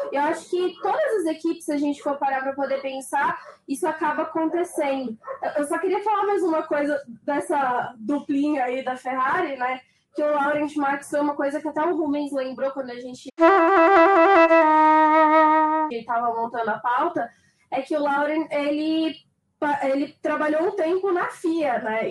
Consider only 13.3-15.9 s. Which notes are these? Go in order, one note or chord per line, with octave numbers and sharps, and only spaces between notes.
E4
G4
E4
G4
E4
G4
E4
G4
E4
G4
E4
E4
D#4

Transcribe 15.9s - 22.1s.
estava montando a pauta, é que o Laurent, ele ele trabalhou um tempo na FIA, né?